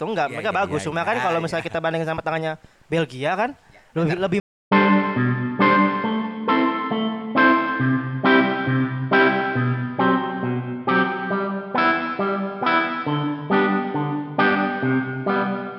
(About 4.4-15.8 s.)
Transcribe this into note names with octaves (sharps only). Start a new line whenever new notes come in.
G3 D4 A4 C5
B2
G3 D4 A4 C5
A3
C4 E4 A4 C5
A3
C4 E4 A4 C5
C3
G3 C4 E4 G4
C3
G3 C4 E4 G4
B2
F#3 C4 G4
B2
F#3 C4 G4
G3
B3 E4
G3
B3 E4
D3
G3 B3 D4 G4
D3
G3 B3 D4 G4
C3
G3 B3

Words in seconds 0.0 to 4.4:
gitu, enggak. Iya, Mereka iya, bagus. iya, Cuma iya, kan kalau iya. misalnya kita bandingin sama tengahnya Belgia kan lebih lebih